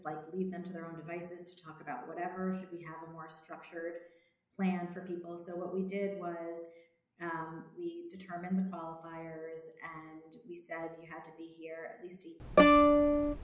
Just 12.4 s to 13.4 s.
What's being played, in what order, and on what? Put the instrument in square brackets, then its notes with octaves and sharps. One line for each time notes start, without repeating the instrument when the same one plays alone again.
[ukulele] D4 D5